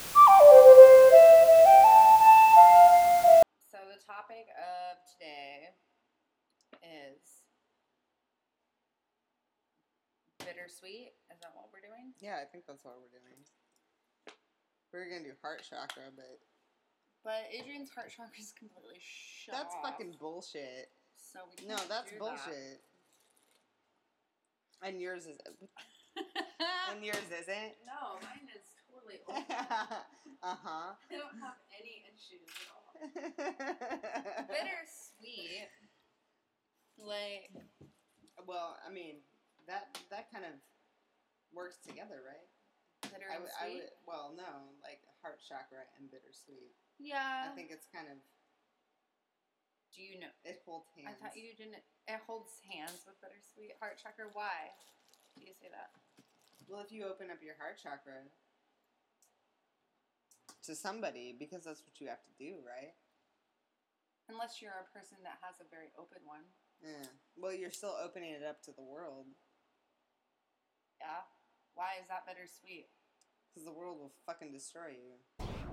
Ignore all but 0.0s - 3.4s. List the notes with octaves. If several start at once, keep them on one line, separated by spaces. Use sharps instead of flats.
D6
G5
D5
C5
C5
C5
E5
E5
G5
A5
A5
F5
F5
E5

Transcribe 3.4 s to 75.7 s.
so the topic of today is bittersweet. Is that what we're doing? Yeah, I think that's what we're doing. We are gonna do heart chakra, but But Adrian's heart chakra is completely shut that's off, fucking bullshit. So we No, can't that's do bullshit. And yours is, and yours isn't. no, mine is totally open. uh huh. I don't have any issues at all. Bittersweet. Like well, I mean, that that kind of works together, right? bitter I and would, sweet. I would, well, no, like heart chakra and bittersweet. yeah. I think it's kind of Do you know? it holds hands. I thought you didn't. It holds hands with bittersweet heart chakra. Why do you say that? Well, if you open up your heart chakra to somebody, because that's what you have to do, right? Unless you're a person that has a very open one. Yeah. Well, you're still opening it up to the world Yeah. Why is that bittersweet? because the world will fucking destroy you.